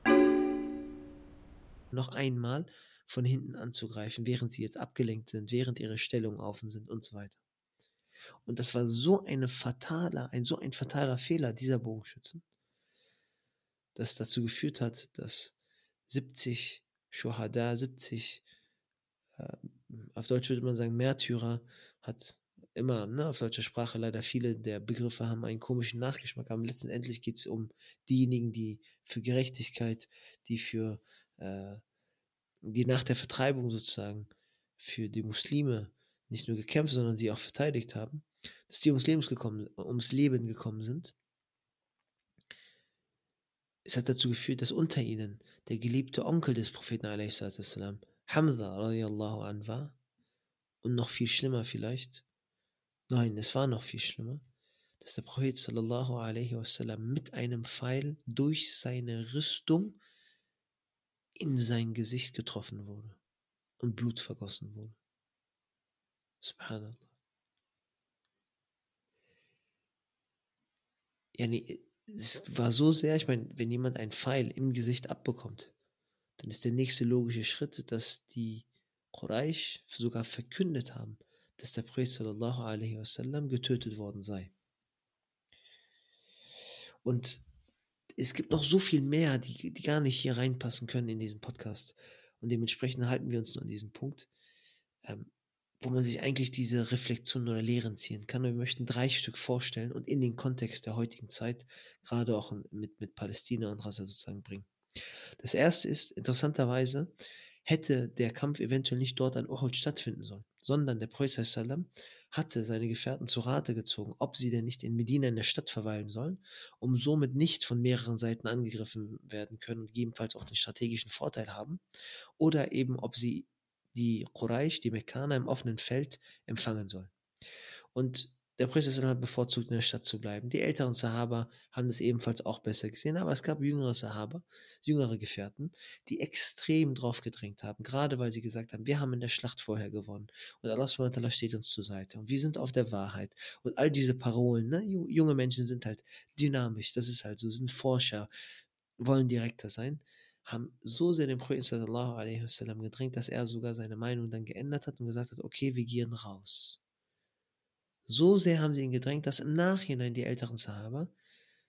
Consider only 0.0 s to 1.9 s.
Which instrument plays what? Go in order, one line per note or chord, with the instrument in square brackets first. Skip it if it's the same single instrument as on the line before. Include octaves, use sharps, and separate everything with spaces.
[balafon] A#3 D4 F4 F#4 G#4 C#5